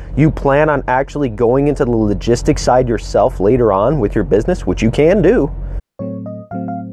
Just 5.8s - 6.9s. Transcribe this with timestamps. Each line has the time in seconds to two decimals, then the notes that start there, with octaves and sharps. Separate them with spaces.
5.99 A2 F#3 A3 C4 C#5
6.26 D#5
6.51 A2 F#3 A3 C4 F5
6.68 F5